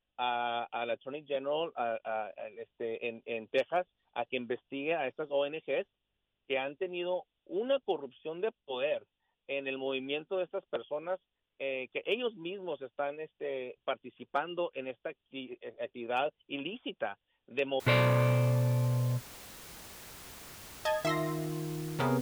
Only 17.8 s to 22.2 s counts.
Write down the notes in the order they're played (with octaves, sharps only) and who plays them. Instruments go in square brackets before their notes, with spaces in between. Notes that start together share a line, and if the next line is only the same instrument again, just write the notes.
[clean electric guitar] B2 A4 C5 D5
[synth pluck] D#5 A5 G#6
[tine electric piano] D#3 F4 [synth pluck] E5 C6 A#6
[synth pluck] C3 B3 [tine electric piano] G#4 A#4 C#5